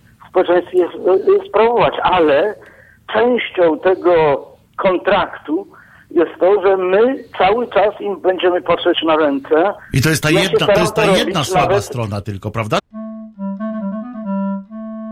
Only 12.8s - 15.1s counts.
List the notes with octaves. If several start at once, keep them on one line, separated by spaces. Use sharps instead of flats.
A3
G3
A3
A3
G3
A3
B3
A3
G3
A3